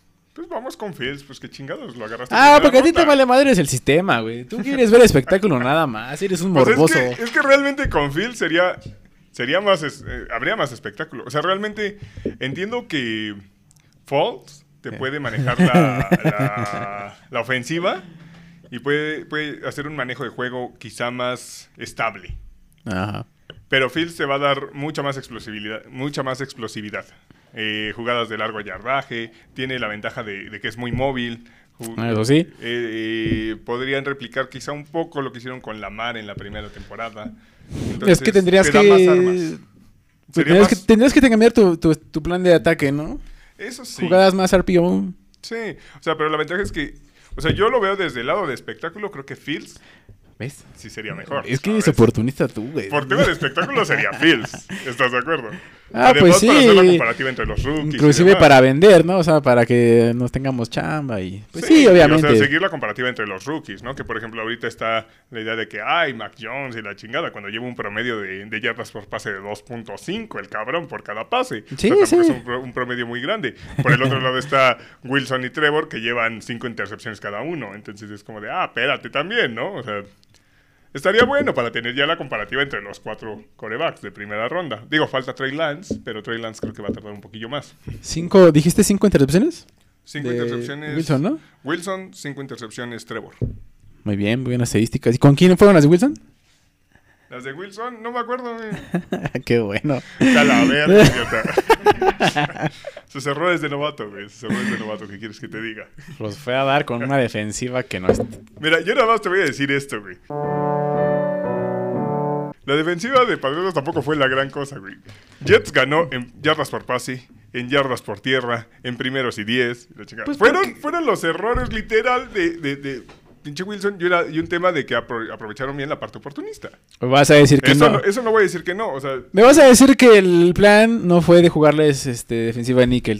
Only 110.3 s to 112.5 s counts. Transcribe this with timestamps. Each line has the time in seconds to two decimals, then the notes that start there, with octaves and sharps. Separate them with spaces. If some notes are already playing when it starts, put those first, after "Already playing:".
Already playing: D3
110.43 F#3 D4 B4 D5
110.94 F#3 D4 B4 D5
111.44 B2 F#3 D4 B4 D5
111.94 D3 F#3 A3 D4